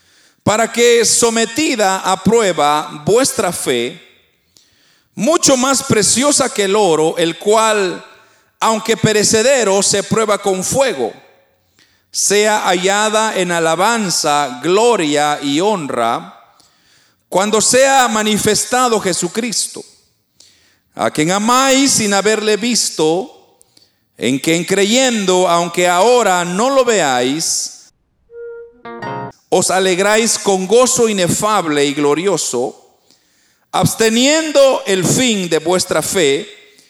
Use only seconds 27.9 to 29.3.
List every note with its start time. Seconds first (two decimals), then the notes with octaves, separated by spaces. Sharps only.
28.30 A#4
28.72 B3
28.85 A#3 F4
29.02 B1 C#3 G#3 C5 A#5